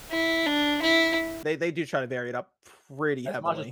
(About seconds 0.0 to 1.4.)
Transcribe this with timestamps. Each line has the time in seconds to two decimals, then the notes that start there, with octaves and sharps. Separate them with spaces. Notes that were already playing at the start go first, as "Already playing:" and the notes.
0.12 E4
0.47 D4
0.82 E4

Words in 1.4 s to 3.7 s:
They they do try to vary it up pretty as much as heavily.